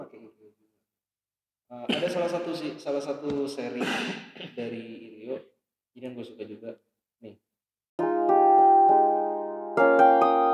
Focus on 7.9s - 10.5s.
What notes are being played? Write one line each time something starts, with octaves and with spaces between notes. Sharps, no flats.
G#3 D#4 F4
G4
D#5
G#3 D#4
A#3 C#4 F4 F5
G5
D#6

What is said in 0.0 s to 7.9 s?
pakai Irio juga. Uh, ada salah satu sih, salah satu seri dari Irio ini yang gue suka juga.